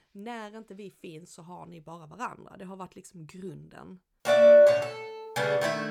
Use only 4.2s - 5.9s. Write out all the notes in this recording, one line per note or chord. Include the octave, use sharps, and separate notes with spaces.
A#3 F#4 D5 E5
A2 D3 C#5
A4
C#3 G3 A3 B3
D#3 A3 E4 E5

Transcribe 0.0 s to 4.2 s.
När inte vi finns så har ni bara varandra. Det har varit liksom grunden